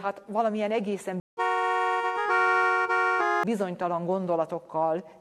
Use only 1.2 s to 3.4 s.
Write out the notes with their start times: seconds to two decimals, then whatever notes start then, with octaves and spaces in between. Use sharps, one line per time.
1.38 F#4 A#4
2.03 F#4
2.17 G#4
2.28 F#4 A#4
2.89 F#4 A#4
3.19 F4 G#4